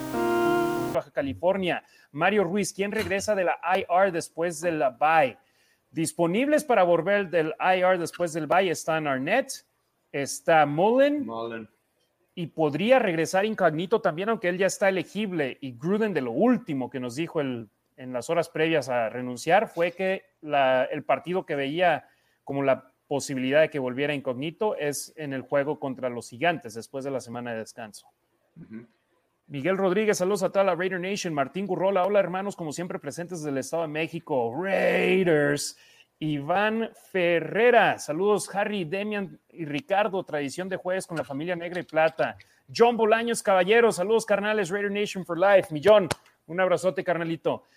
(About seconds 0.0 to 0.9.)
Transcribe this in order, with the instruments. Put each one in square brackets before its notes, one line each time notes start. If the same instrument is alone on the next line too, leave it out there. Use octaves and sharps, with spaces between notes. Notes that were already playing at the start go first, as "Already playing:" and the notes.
Already playing: [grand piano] C3 D#4
[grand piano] A#3 [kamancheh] F4
[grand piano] D#3
C3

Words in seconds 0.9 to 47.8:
Baja California. Mario Ruiz, ¿quién regresa de la IR después de la bye? Disponibles para volver del IR después del bye están Arnett, está Mullen. Mullen y podría regresar incognito también, aunque él ya está elegible. Y Gruden, de lo último que nos dijo el, en las horas previas a renunciar, fue que el partido que veía como la posibilidad de que volviera incógnito es en el juego contra los gigantes después de la semana de descanso. Miguel Rodríguez, saludos a toda la Raider Nation. Martín Gurrola, hola hermanos, como siempre presentes del Estado de México. Raiders. Iván Ferrera, saludos Harry, Demian y Ricardo, tradición de jueves con la familia negra y plata. John Bolaños, caballero, saludos carnales, Raider Nation for Life. Millón, un abrazote, carnalito.